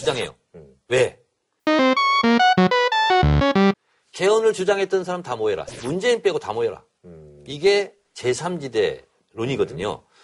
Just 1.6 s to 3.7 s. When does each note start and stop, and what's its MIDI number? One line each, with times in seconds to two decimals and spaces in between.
1.67 1.79 63
1.79 1.93 60
1.97 2.21 85
2.23 2.37 58
2.39 2.53 78
2.57 2.67 54
2.71 2.87 71
2.92 3.10 81
3.10 3.21 66
3.23 3.40 38
3.41 3.51 61
3.55 3.70 55